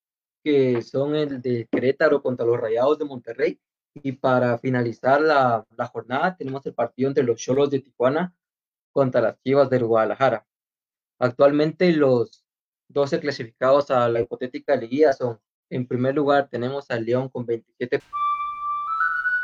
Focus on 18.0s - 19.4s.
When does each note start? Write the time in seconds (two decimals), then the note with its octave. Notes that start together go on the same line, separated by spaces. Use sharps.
18.13 D6
18.38 D6
18.87 E6
19.00 F#6
19.13 F#6
19.25 F#6